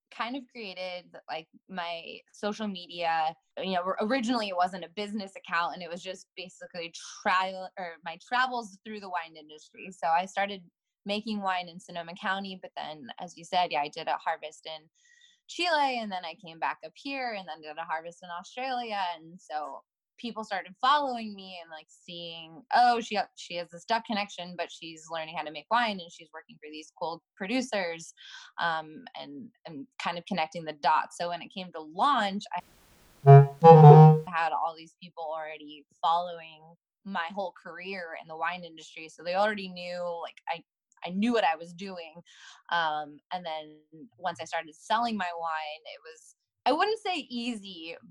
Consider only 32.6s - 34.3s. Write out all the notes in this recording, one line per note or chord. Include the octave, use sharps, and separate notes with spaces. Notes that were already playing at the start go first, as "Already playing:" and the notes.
C#3
E3
D#3
D3
D#3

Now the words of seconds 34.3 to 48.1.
had all these people already following my whole career in the wine industry so they already knew like i I knew what I was doing. Um, and then once I started selling my wine, it was I wouldn't say easy,